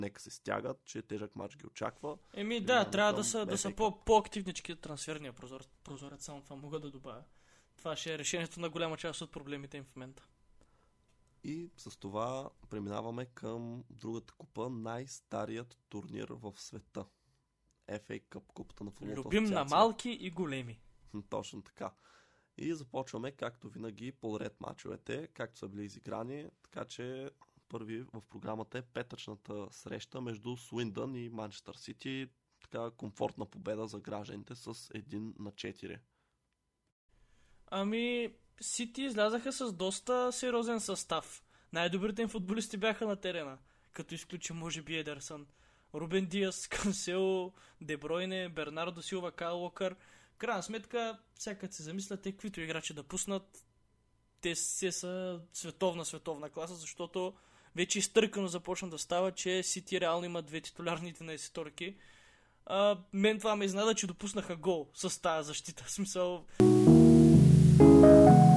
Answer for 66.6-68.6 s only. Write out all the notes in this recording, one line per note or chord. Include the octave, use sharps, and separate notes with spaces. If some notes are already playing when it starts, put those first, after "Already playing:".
Already playing: B2 G#3 D#4 F#4
D#2 D#3 A#3 E4
E2 C#3 E3 G#3
E2 D#3 G#3 C#4 E4 G#4
D#5
C#3 E3 G#3 B3 F#5